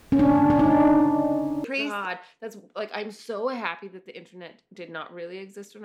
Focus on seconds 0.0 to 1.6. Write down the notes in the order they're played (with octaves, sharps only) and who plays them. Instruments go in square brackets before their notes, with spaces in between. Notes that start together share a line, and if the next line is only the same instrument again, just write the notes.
[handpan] C#4
D4
D4
D#4